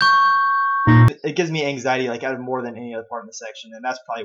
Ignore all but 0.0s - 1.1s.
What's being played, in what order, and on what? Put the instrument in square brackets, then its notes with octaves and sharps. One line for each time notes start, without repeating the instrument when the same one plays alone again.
[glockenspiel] C#6 G6
[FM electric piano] A#2 [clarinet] D#4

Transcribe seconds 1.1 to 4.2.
it gives me anxiety like out of more than any other part in the section, and that's probably